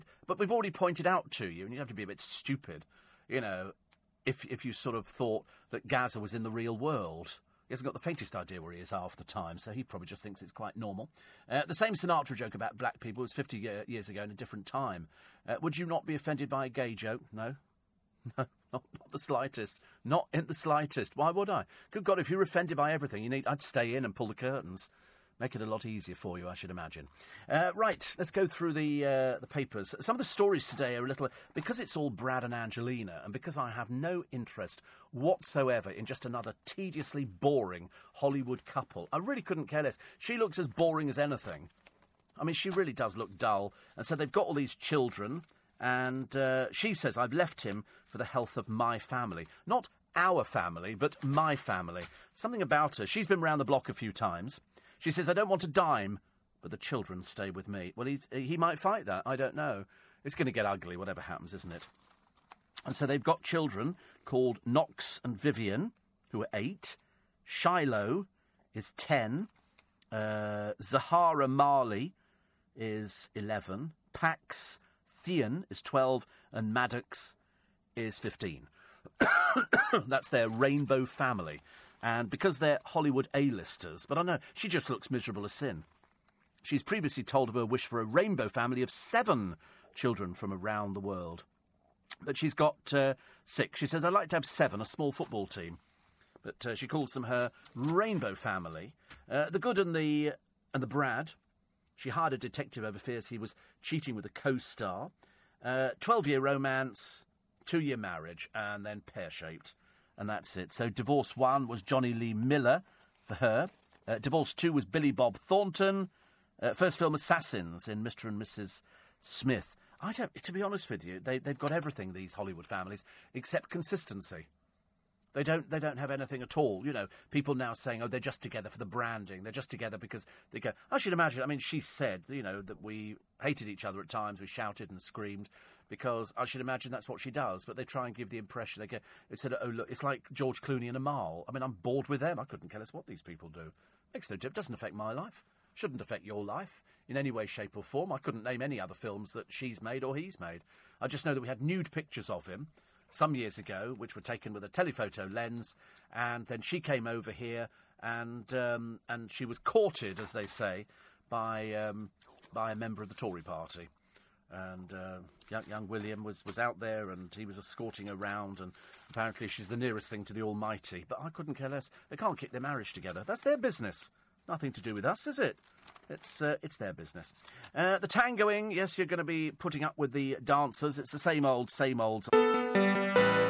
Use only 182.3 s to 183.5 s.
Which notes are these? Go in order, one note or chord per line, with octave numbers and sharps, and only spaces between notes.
B3 A4
B3
G3
G3
A1 B4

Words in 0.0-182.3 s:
it, but we've already pointed out to you, and you have to be a bit stupid, you know, if if you sort of thought that Gaza was in the real world. He hasn't got the faintest idea where he is half the time, so he probably just thinks it's quite normal. Uh, the same Sinatra joke about black people was 50 years ago in a different time. Uh, would you not be offended by a gay joke? No? No, not, not, the slightest. Not in the slightest. Why would I? Good God, if you're offended by everything, you need, I'd stay in and pull the curtains. Make it a lot easier for you, I should imagine. Uh, right, let's go through the uh, the papers. Some of the stories today are a little because it's all Brad and Angelina, and because I have no interest whatsoever in just another tediously boring Hollywood couple. I really couldn't care less. She looks as boring as anything. I mean, she really does look dull. And so they've got all these children, and uh, she says, I've left him for the health of my family. Not our family, but my family. Something about her. She's been round the block a few times. She says, I don't want a dime, but the children stay with me. Well, he might fight that. I don't know. It's going to get ugly, whatever happens, isn't it? And so they've got children called Knox and Vivian, who are eight. Shiloh is ten. Uh, Zahara Marley is 11. Pax Thien is 12. And Maddox is 15. That's their rainbow family. And because they're Hollywood A-listers, but I know, she just looks miserable as sin. She's previously told of her wish for a rainbow family of seven children from around the world. But she's got uh, six. She says, I'd like to have seven, a small football team. But uh, she calls them her rainbow family. Uh, the good and the, and the Brad. She hired a detective over fears he was cheating with a co star. 12 year romance, two year marriage, and then pear shaped. And that's it. So, divorce one was Jonny Lee Miller for her. Uh, divorce two was Billy Bob Thornton. Uh, first film, Assassins, in Mr. and Mrs. Smith. I don't. To be honest with you, they, they've got everything. These Hollywood families, except consistency. They don't. They don't have anything at all. You know, people now saying, "Oh, they're just together for the branding. They're just together because they go." I should imagine. I mean, she said, you know, that we hated each other at times. We shouted and screamed because I should imagine that's what she does. But they try and give the impression they get. It said, "Oh, look, it's like George Clooney and Amal." I mean, I'm bored with them. I couldn't care less what these people do. Makes no difference. Doesn't affect my life shouldn't affect your life in any way, shape, or form. I couldn't name any other films that she's made or he's made. I just know that we had nude pictures of him some years ago, which were taken with a telephoto lens, and then she came over here and um, and she was courted, as they say, by um, by a member of the Tory party. And uh, young, young William was, was out there and he was escorting around, and apparently she's the nearest thing to the Almighty. But I couldn't care less. They can't keep their marriage together. That's their business. Nothing to do with us, is it? It's uh, it's their business. Uh, the tangoing, yes, you're going to be putting up with the dancers. It's the same old, same olds